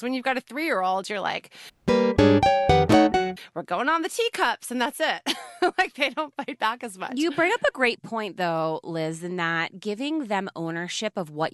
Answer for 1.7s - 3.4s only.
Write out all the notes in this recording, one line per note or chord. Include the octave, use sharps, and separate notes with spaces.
G3 A#3 B4
G#2 G3 D4 G#4 C#5
C#5 G5
F2 D#3 G4 B4 F#5
A3 D#4 E4 G4 C#5 F#5
F#3 F#4 F#5